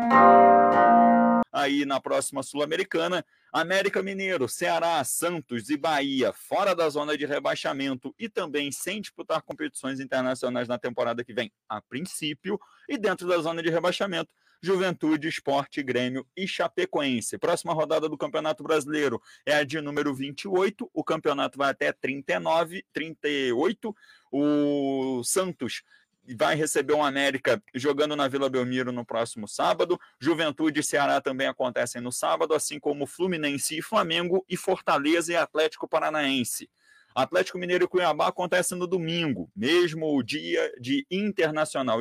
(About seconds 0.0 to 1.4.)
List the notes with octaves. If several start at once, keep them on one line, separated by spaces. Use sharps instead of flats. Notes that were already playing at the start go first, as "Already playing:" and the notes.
Already playing: A#3
G2 F3 C4
A#2 F3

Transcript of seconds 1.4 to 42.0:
aí na próxima Sul-Americana. América Mineiro, Ceará, Santos e Bahia fora da zona de rebaixamento e também sem disputar competições internacionais na temporada que vem, a princípio, e dentro da zona de rebaixamento, Juventude, Esporte, Grêmio e Chapecoense. Próxima rodada do Campeonato Brasileiro é a de número 28, o campeonato vai até 39, 38. O Santos vai receber o América jogando na Vila Belmiro no próximo sábado. Juventude e Ceará também acontecem no sábado, assim como Fluminense e Flamengo, e Fortaleza e Atlético Paranaense. Atlético Mineiro e Cuiabá acontece no domingo, mesmo o dia de Internacional